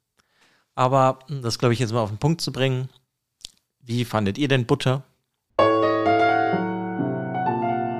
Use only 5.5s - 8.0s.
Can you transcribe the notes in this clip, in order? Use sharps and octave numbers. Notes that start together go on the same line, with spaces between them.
A2 C#5
D#5
A2 F5
F5
F#5
F#3
C3
F#5
A#2 A5
F5
F#5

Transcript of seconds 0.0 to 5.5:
Aber um das glaube ich jetzt mal auf den Punkt zu bringen. Wie fandet ihr denn Butter?